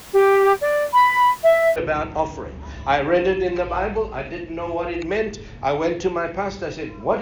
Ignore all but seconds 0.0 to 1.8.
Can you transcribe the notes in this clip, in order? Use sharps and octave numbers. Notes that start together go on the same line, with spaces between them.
G4
D5
B5
E5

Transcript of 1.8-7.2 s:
about offering. I read it in the Bible. I didn't know what it meant. I went to my pastor. I said, What